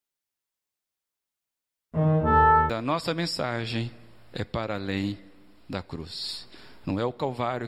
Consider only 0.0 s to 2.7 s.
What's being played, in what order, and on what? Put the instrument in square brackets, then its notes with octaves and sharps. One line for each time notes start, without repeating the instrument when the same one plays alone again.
[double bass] D#3
[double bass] D#2 [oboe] A4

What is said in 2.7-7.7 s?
a nossa mensagem é para além da cruz. Não é o Calvário